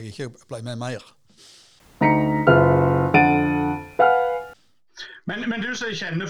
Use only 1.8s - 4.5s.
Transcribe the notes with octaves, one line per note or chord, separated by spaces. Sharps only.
D2 D#4 A#5 B6 C#7
F#1 F4 B4 E5 F6
F2 D3 F#5 A6 D7 D#7
B4 F5 F#5 G#5 F6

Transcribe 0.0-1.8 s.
jeg ikke ble med mer.